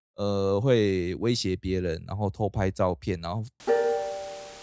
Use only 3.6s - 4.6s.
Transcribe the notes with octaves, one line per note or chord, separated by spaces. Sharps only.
G4 A#4 D5